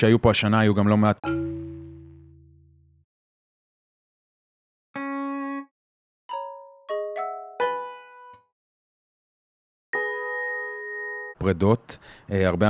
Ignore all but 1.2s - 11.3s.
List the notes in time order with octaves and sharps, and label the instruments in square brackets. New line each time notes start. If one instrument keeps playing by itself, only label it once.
[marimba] E2 C#3 E4 F6
[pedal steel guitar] C#4
[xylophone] C#5 A#5 B5
G#4 D#5 C#6
E5 F#5 E6
[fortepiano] B4 [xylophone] G#5 A6 G7
[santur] G#4 B4 [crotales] A#6